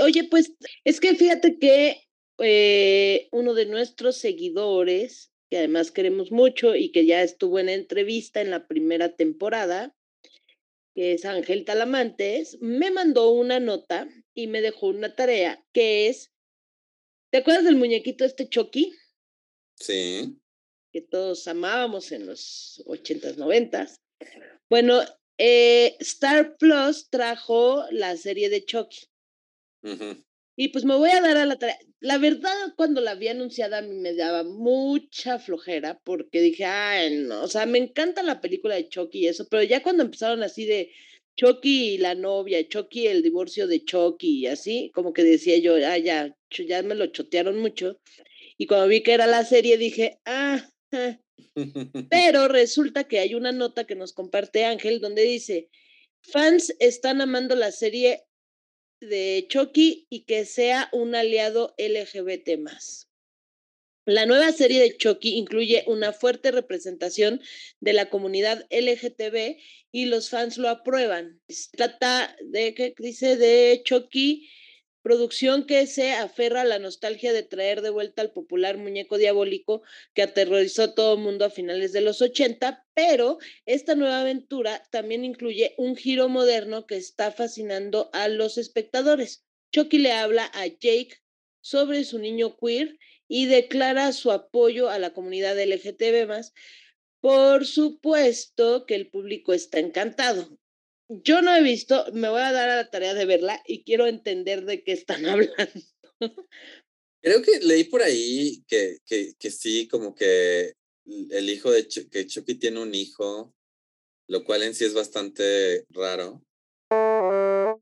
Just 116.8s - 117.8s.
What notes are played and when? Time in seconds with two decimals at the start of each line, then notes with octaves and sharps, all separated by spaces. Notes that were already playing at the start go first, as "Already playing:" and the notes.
116.91 A3
117.21 F#3
117.30 G3
117.65 A3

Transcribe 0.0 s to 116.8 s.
Oye, pues es que fíjate que eh, uno de nuestros seguidores que además queremos mucho y que ya estuvo en entrevista en la primera temporada, que es Ángel Talamantes, me mandó una nota y me dejó una tarea que es, ¿te acuerdas del muñequito este Chucky? Sí. Que todos amábamos en los ochentas, noventas. Bueno, eh, Star Plus trajo la serie de Chucky. Y pues me voy a dar a la tarea. La verdad, cuando la vi anunciada, a mí me daba mucha flojera porque dije, ay, no, o sea, me encanta la película de Chucky y eso, pero ya cuando empezaron así de Chucky y la novia, Chucky el divorcio de Chucky y así, como que decía yo, ah, ya, ya me lo chotearon mucho. Y cuando vi que era la serie, dije, ah, ah". pero resulta que hay una nota que nos comparte Ángel donde dice, fans están amando la serie de Chucky y que sea un aliado LGBT más. La nueva serie de Chucky incluye una fuerte representación de la comunidad LGTB y los fans lo aprueban. trata de que dice de Chucky producción que se aferra a la nostalgia de traer de vuelta al popular muñeco diabólico que aterrorizó a todo el mundo a finales de los 80, pero esta nueva aventura también incluye un giro moderno que está fascinando a los espectadores. Chucky le habla a Jake sobre su niño queer y declara su apoyo a la comunidad LGTB+. Por supuesto que el público está encantado. Yo no he visto, me voy a dar a la tarea de verla y quiero entender de qué están hablando. Creo que leí por ahí que, que, que sí, como que el hijo de que Chucky tiene un hijo, lo cual en sí es bastante raro.